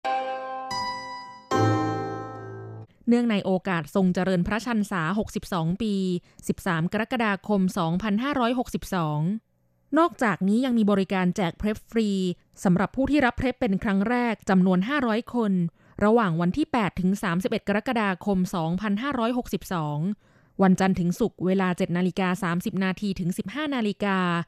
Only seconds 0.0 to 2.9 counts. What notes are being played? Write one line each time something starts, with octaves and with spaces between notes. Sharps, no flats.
C3 G#3 C4
B5
A1 C4 D#4 A4 C6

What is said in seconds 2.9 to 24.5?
เนื่องในโอกาสทรงเจริญพระชันษา 62 ปี 13 กรกฎาคม 2562นอกจากนี้ยังมีบริการแจกเพร p ฟรี สำหรับผู้ที่รับเพร p เป็นครั้งแรกจำนวน 500 คน ระหว่างวันที่ 8 ถึง 31 กรกฎาคม 2562 วันจันทร์ถึงศุกร์เวลา 7 นาฬิกา 30 นาทีถึง 15 นาฬิกา